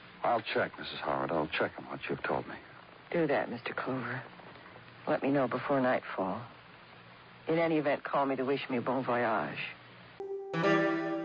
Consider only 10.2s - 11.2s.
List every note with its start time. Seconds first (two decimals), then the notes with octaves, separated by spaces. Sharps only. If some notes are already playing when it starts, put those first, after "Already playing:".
Already playing: G4
10.54 E3
10.63 G3 E4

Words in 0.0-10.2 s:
I'll check, Mrs. Howard. I'll check on what you've told me. Do that, Mr. Clover. Let me know before nightfall. In any event, call me to wish me bon voyage.